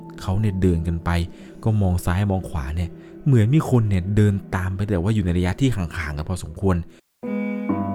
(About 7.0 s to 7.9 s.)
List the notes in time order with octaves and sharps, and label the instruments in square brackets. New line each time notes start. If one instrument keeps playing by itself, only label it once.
[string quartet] G#3 [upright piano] B3
[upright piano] G2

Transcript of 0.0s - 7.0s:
เขาเนี่ยเดินกันไปก็มองซ้ายมองขวาเนี่ยเหมือนมีคนเนี่ยเดินตามไปแต่ว่าอยู่ในระยะที่ห่างๆกันพอสมควร